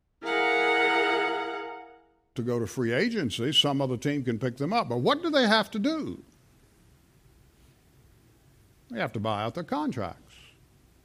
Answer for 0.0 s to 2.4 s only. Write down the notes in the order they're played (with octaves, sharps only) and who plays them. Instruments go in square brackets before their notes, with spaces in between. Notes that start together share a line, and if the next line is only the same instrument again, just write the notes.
[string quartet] E4 G#4 A#4 F5 F#5 A#5